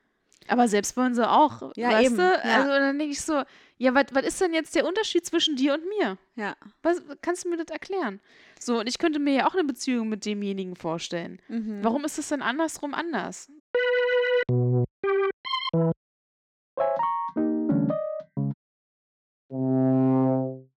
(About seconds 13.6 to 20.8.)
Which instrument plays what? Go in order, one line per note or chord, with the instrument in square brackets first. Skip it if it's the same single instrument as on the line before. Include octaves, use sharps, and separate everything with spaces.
[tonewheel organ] B4
B2
G4
C6
E3
[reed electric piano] C5 C#5 E5 G#5
A#5 C#6
A#3 D#4 G4
D3 E3 G3 A3 C#4 D4
D5 D#5
C#3 G#3
[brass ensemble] C3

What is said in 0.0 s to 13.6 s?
Aber selbst wollen sie auch, Ja, weißt eben, du? ja. Also dann denke ich so, ja, was ist denn jetzt der Unterschied zwischen dir und mir? Ja. Was, kannst du mir das erklären? So, und ich könnte mir ja auch eine Beziehung mit demjenigen vorstellen. Mhm. Warum ist es denn andersrum anders?